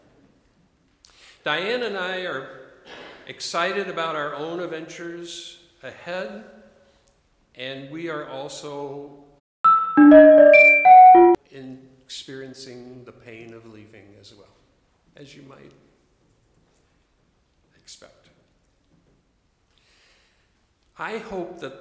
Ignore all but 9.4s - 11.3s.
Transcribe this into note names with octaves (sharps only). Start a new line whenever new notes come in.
E6
D4
D#5
D5
D7
F#5
F4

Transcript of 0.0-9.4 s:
Diane and I are excited about our own adventures ahead, and we are also